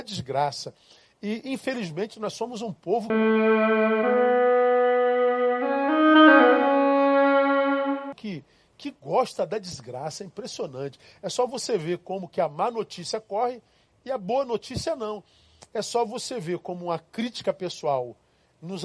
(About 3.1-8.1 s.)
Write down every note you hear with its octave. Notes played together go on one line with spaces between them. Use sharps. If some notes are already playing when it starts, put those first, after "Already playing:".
Already playing: A3
B3
C#4
D#4
D#4
C#4
B3
C#4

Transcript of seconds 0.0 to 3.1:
a desgraça. E, infelizmente, nós somos um povo